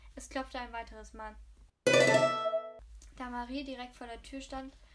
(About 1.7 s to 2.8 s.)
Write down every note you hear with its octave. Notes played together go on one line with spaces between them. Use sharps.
B4
D5
E5
A4
E5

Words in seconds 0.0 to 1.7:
Es klopfte ein weiteres Mal.